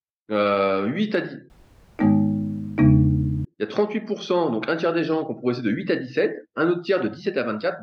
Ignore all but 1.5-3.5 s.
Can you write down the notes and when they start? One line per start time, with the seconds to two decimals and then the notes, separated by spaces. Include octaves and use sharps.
1.99 G#2 D#3 G#3 B3 D#4
2.78 E2 C#3 G#3 B3 D#4